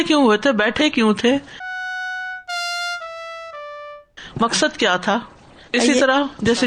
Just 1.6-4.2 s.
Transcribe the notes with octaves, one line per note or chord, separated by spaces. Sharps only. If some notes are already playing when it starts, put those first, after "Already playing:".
Already playing: F#5
F5
E5
D5